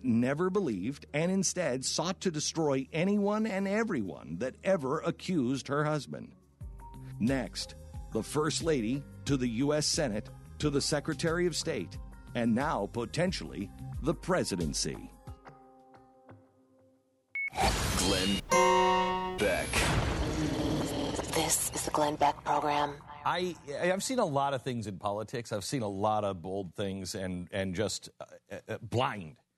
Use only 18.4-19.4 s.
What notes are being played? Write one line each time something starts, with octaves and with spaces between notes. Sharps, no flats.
F#3 F#4 C5 A#5